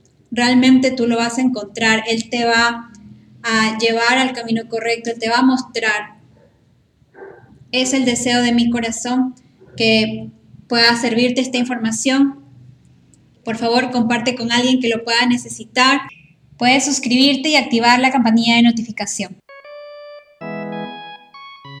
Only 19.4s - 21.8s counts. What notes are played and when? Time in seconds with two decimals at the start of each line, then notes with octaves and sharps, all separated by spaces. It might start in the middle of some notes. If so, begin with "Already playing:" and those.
19.49 C#5
19.65 D5
20.41 E3 G#3 B3 E5
20.72 G#5
21.34 C#6
21.65 C#3 B5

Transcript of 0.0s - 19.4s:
realmente tú lo vas a encontrar. Él te va a llevar al camino correcto, Él te va a mostrar. Es el deseo de mi corazón que pueda servirte esta información. Por favor, comparte con alguien que lo pueda necesitar. Puedes suscribirte y activar la campanilla de notificación.